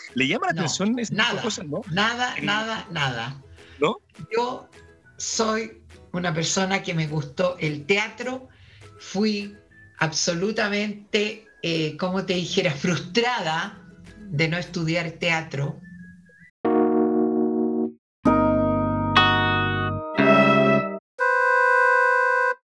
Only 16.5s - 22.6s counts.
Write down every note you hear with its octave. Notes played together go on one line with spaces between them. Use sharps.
A#3 D#4 F#4
G1 A#3 C4 D#4 A#4
F#4 D#6
C#2 C#3 G3 E5
B4 C5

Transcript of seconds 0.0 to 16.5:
¿Le llama la atención nada, cosas, no? Nada, nada, nada. ¿No? Yo soy una persona que me gustó el teatro, fui absolutamente, eh, como te dijera, frustrada de no estudiar teatro.